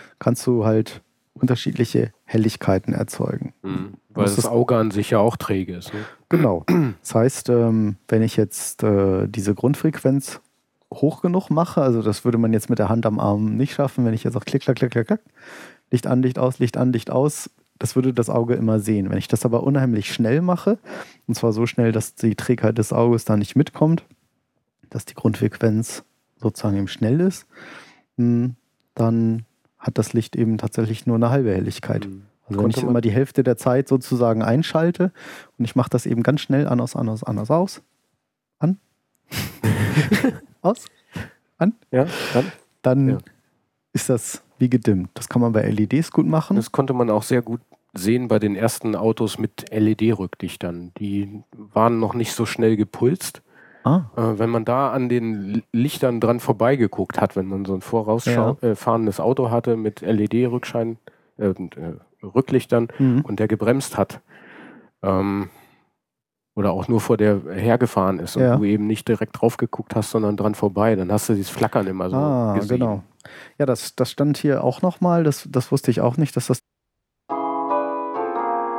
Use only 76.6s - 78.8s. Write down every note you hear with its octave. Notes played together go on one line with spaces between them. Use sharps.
C#3 E3 G#4 C6
B4 D5 E5
F3 C4 A4 C#5
A#3 G#4